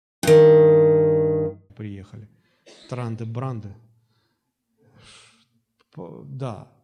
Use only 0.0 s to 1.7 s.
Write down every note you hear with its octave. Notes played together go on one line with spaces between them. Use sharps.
G2 D#3